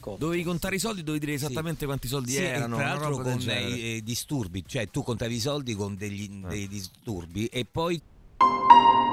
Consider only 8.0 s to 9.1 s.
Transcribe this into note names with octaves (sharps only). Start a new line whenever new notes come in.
C6
A#5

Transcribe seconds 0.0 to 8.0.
Dovevi contare i soldi, dovevi dire esattamente quanti soldi Sì, erano. tra l'altro con genere. i eh, disturbi, cioè tu contavi i soldi con degli, dei disturbi e poi Sì.